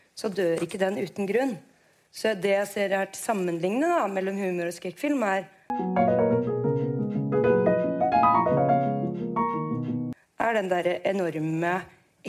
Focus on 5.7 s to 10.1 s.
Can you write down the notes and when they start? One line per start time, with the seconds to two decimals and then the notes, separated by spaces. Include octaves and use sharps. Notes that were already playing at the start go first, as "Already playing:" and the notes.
Already playing: B3 G#5
5.79 F#3
5.96 A#2 C#5 F5
6.07 B4 D#5
6.13 A#2
6.19 A#4 C#5
6.30 B2 A#4
6.47 B2 G#4
6.64 C#3 A#4
6.81 B3
6.98 G#3
7.15 C#3
7.32 A#2 G#4 B4
7.44 G#4 B4
7.50 F#3
7.66 F3 B4 D#5
7.84 C#4
8.00 C#4 D#5 F#5
8.12 F5 G#5
8.17 A#2
8.23 B5 D#6
8.34 F3 A#5 C#6
8.46 B4 D#5
8.51 C#3
8.57 C#5 F5
8.68 B3 C#5 F5
8.85 G#3
9.03 F3
9.19 A#3
9.36 A#3 A#5 C#6
9.54 D#3
9.71 B2
9.88 B2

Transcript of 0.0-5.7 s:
så dør ikke den uten grunn. Så det jeg ser her til sammenligne da, mellom humor og skrekkfilm, er,